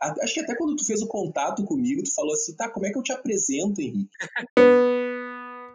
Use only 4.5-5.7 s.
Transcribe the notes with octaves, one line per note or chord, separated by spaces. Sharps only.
B3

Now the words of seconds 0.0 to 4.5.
Acho que até quando tu fez o contato comigo, tu falou assim, tá, como é que eu te apresento, Henrique?